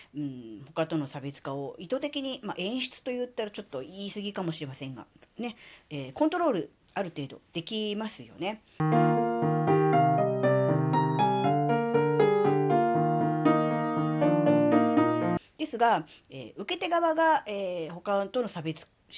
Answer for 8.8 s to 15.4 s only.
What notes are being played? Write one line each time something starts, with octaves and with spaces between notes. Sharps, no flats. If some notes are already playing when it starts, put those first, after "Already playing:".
Already playing: D#3
A#3 F4
A#3
D#3
D#3 G4
C3 F5
G3 D#5
C3 D5
D#3
C3 A#5
G3 G#5
D3 F5
A#3 A#4
D3 A#4
G3 G#4
D3 G4
A#3 F4
D#3
D#3
A#3 D#4
A#3
D#3
F3 D4
A#2 D4
A#3 D#4
A#2 D#4
F3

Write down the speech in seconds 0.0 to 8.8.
うん、他との差別化を意図的に、まあ、演出と言ったらちょっと言い過ぎかもしれませんが、ね、えー、コントロールある程度できますよね。